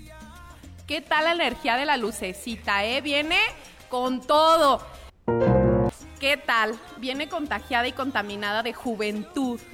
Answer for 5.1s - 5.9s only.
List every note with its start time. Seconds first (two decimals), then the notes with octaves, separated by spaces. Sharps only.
5.28 A#2 A#4
5.41 C5
5.46 C2
5.54 C5
5.64 A#2 C#5